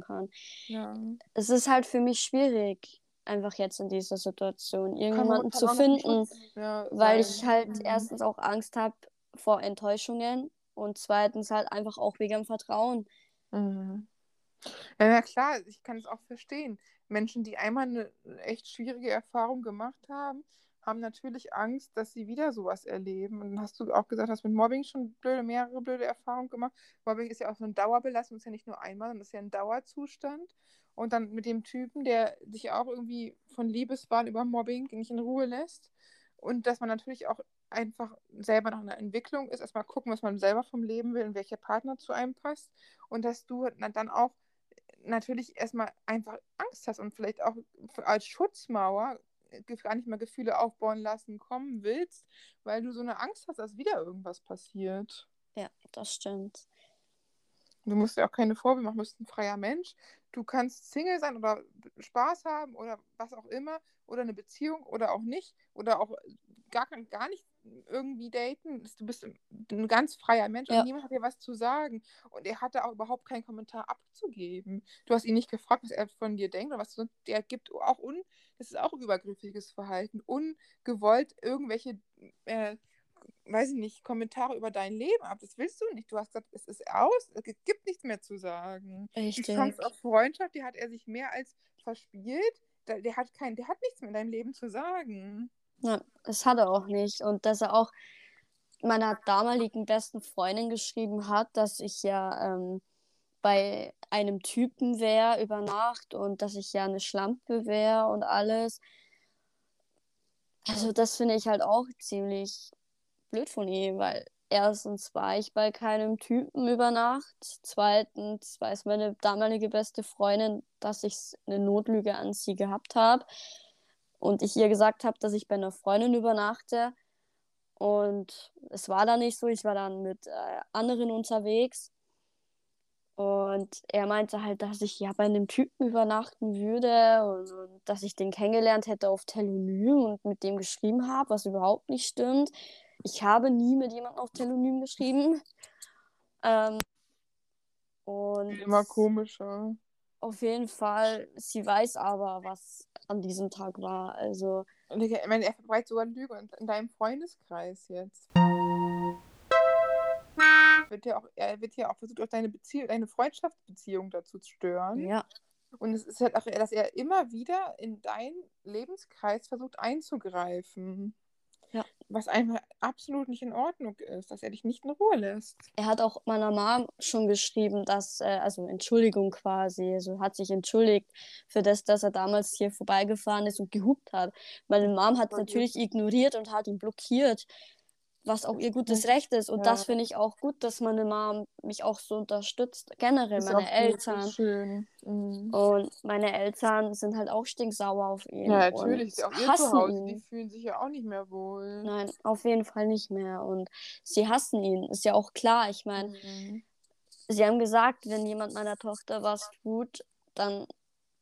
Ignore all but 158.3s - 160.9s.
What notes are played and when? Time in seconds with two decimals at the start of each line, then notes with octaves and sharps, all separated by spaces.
158.36 F3 A#5
159.51 C5 E5
160.40 D#4 E6 C#7